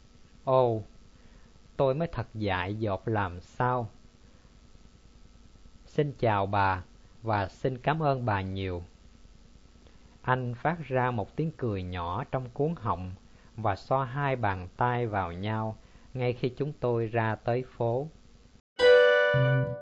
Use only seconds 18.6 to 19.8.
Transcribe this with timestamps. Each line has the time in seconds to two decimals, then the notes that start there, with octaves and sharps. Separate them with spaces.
18.79 B4 D5 F#5 G5 B5
19.34 C3